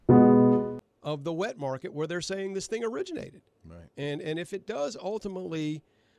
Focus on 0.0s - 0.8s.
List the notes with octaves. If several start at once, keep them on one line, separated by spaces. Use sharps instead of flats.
B2 G#3 B3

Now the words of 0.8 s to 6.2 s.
of the wet market where they're saying this thing originated. Right. And and if it does ultimately